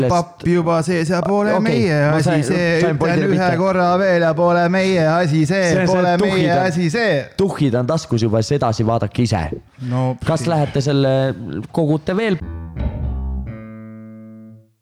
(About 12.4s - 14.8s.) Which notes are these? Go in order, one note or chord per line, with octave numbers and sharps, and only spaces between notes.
E2
D1 G1 F#2 B2
C2
A2